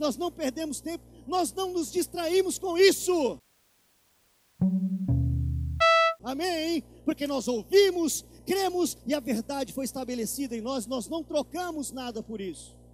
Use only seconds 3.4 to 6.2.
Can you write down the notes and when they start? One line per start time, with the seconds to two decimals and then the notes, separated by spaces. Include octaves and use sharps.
4.61 F#3 G3
5.08 D#2 B2 C#4
5.81 E5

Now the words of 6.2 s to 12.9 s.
Amém? Porque nós ouvimos, cremos e a verdade foi estabelecida em nós, nós não trocamos nada por isso.